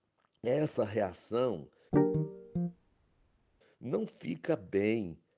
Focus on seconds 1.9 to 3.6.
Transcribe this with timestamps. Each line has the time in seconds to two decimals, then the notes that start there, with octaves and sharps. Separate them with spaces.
1.93 D3 F#3 A#3 D4 G4 A#4
2.14 D#3
2.55 F3